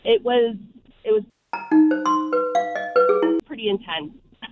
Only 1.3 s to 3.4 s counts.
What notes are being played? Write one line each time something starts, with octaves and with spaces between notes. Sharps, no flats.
A#5
D#4
C5
C6
B4
F5
D#5
B4
G#4
E4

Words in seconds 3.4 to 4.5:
pretty intense.